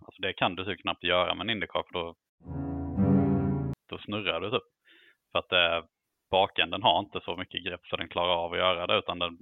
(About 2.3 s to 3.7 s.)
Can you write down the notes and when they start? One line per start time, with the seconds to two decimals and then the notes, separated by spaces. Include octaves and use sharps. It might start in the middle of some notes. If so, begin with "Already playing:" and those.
2.45 E2 C#3
2.96 E2 G2 C#3 G3